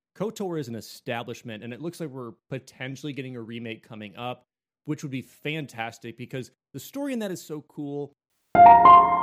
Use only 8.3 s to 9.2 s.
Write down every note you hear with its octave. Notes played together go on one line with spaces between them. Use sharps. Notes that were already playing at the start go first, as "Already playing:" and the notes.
F5
A#5
C6